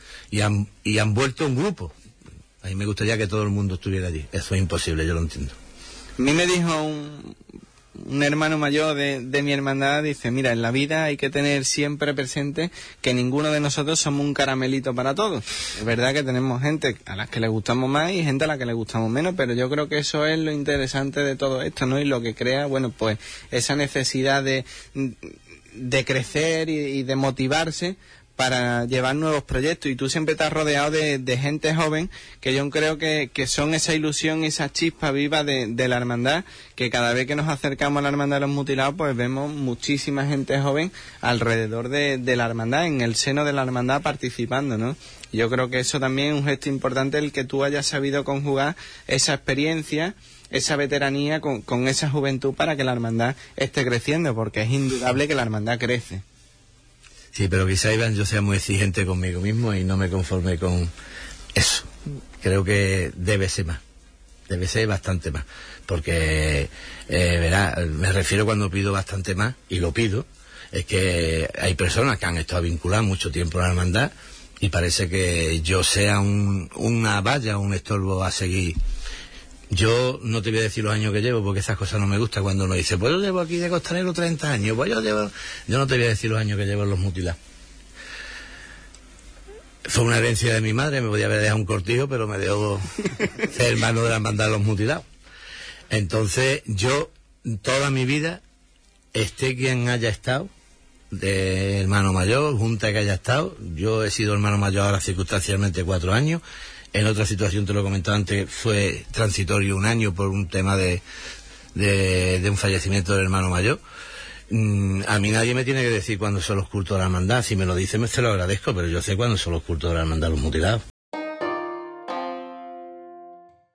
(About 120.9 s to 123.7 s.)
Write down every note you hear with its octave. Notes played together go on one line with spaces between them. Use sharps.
D#4
D#3 F4 D5
F3 C4